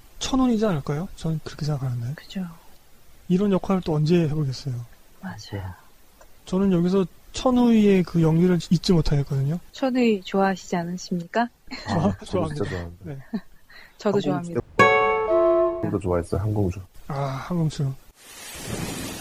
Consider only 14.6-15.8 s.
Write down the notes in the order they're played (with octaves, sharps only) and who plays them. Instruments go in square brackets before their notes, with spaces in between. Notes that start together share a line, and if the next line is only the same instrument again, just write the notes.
[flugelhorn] A4 [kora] C#5 [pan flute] F#5
[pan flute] F4 [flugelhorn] E5